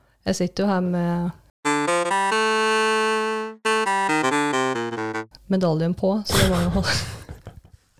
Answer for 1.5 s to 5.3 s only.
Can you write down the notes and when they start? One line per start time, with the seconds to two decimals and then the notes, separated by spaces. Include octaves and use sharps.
1.65 D3
1.87 F3
2.05 F3
2.10 G3
2.32 A3
3.65 A3
3.86 G3
4.08 D#3
4.23 C3
4.31 D3
4.53 C3
4.75 A#2
4.91 A#2
4.97 A2
5.14 A2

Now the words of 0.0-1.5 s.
Jeg sitter jo her med